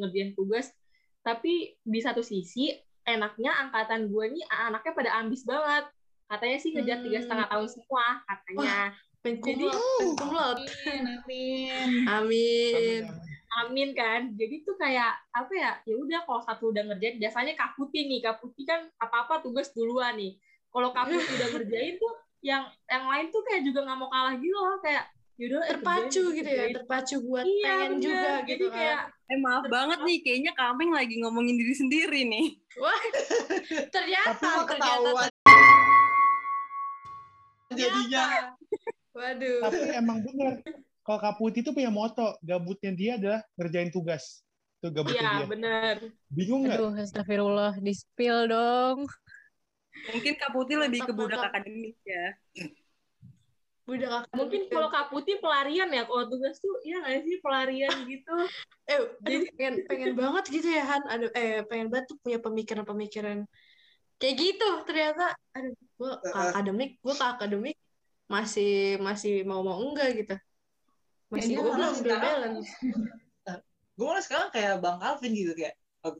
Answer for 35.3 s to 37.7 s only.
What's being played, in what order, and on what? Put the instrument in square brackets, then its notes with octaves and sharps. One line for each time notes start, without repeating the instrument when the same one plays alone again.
[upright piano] C#6 B6 C7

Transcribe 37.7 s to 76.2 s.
ternyata. jadinya. Waduh. Tapi emang bener. Kalau Kak Putih itu punya moto, gabutnya dia adalah ngerjain tugas. Itu gabutnya iya dia. bener Bingung nggak? Aduh, astagfirullah, di spill dong. Mungkin Kak Putih lebih ke budak akademik ya. Budak akademik mungkin kalau kaputi pelarian ya kalau tugas tuh iya nggak sih pelarian gitu. Eh aduh, pengen pengen banget gitu ya Han. Aduh eh pengen banget tuh punya pemikiran-pemikiran. Kayak gitu ternyata aduh gue ke akademik gue ke akademik masih masih mau mau enggak gitu. Masih gue belum malah belum sekarang- balance. Gue malah sekarang kayak Bang Alvin gitu kayak, oh